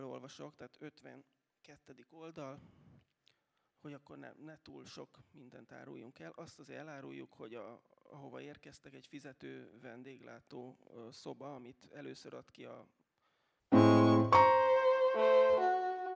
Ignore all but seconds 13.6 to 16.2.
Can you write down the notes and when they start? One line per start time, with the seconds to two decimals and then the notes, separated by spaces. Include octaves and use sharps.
13.72 A2 G#3 C4 C#6
14.33 C5 A#5 C#6
15.15 A3 C5
15.60 F#4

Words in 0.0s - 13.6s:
olvasok, tehát 52. oldal, hogy akkor ne, ne túl sok mindent áruljunk el. Azt azért eláruljuk, hogy a, ahova érkeztek egy fizető vendéglátó szoba, amit először ad ki a